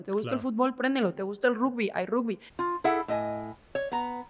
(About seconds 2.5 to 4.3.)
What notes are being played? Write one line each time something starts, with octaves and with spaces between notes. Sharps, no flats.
F4
E4 G#4 A4 E5 F#5
A2 D#5 G#5
C#5
B3 A#5